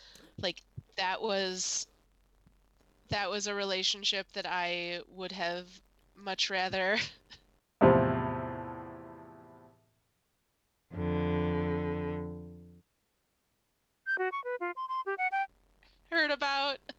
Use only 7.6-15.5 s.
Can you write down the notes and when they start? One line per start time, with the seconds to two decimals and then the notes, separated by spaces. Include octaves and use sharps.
7.81 E2 A2 C3 F3
10.94 F2 D3
14.07 G6
14.18 F#4
14.32 C#6
14.44 B4
14.60 F4
14.76 C6
14.89 C6
15.06 G4
15.18 F#5
15.32 G5